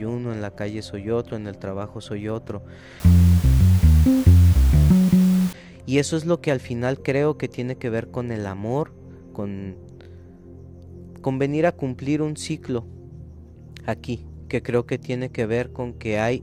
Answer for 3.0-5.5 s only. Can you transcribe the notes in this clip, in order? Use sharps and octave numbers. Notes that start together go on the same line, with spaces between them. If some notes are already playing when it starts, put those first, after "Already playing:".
F2
C2
F#2
D#2
C4
F2
C2
D2
F#3
F#3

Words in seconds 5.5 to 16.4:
Y eso es lo que al final creo que tiene que ver con el amor, con, con venir a cumplir un ciclo aquí, que creo que tiene que ver con que hay